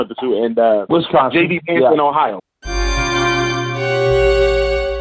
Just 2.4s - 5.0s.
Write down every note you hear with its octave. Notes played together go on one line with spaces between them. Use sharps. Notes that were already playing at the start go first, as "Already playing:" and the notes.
G1 G3 C#4 F4 D6 G6
B2
G4 C#5 F#5
A1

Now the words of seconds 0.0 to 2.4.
of the two, and uh, Wisconsin, J.D. Vance yeah. in Ohio,